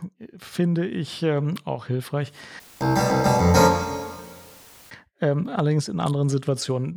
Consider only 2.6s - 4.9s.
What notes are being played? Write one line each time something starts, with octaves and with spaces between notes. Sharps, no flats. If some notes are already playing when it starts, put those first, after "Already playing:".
C2
B2 G3
C2
B2 G3
F2
D3 F3 A#3 C#4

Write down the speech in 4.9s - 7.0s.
ähm, allerdings in anderen Situationen.